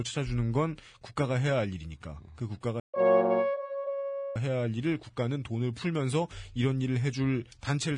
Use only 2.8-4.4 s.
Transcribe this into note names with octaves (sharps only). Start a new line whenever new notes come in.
A#2 F#3 A#3 C#5
C#5
C#5
C#5